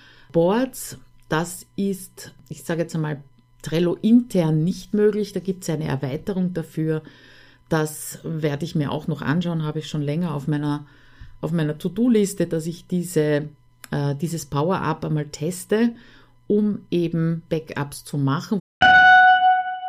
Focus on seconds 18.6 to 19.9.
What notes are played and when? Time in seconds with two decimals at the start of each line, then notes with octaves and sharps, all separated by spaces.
18.82 F#5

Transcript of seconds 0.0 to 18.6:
Boards. Das ist, ich sage jetzt einmal, Trello intern nicht möglich. Da gibt es eine Erweiterung dafür. Das werde ich mir auch noch anschauen, habe ich schon länger auf meiner, auf meiner To-Do-Liste, dass ich diese, äh, dieses Power-Up einmal teste, um eben Backups zu machen.